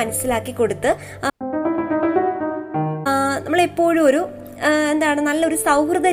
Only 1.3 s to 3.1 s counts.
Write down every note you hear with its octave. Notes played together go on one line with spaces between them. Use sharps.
C4
D#4
E4
E4
D#4
E4
F#4
D#4
D#3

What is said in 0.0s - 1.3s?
മനസ്സിലാക്കി കൊടുത്ത്